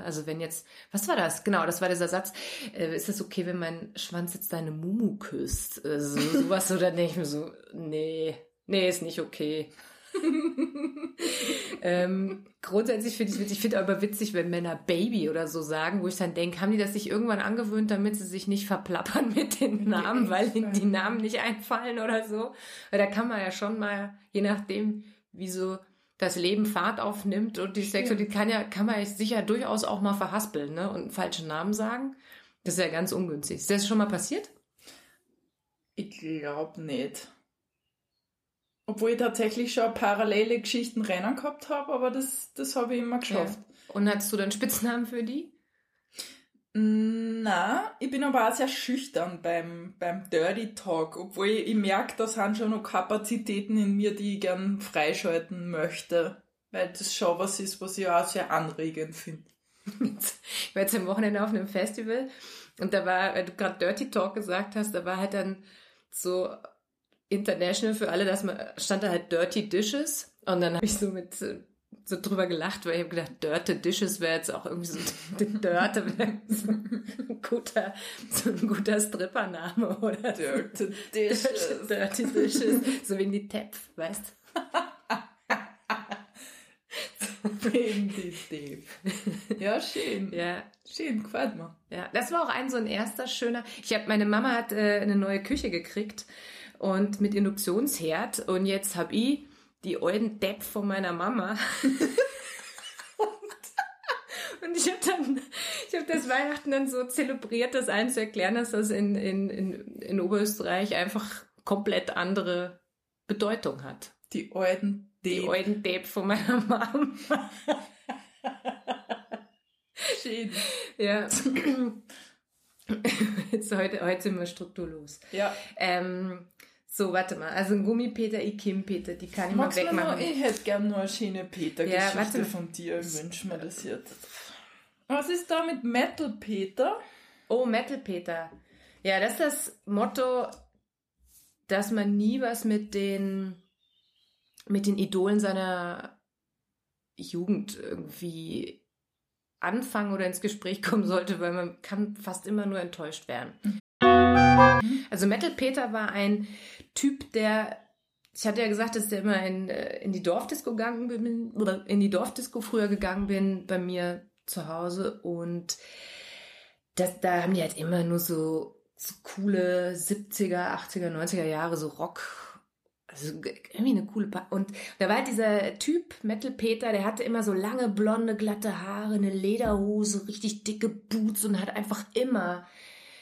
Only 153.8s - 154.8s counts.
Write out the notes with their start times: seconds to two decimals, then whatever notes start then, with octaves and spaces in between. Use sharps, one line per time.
154.02 F2 B3 F#4 F5 C#6
154.35 C3 G5
154.58 C5 B5 D6 G#6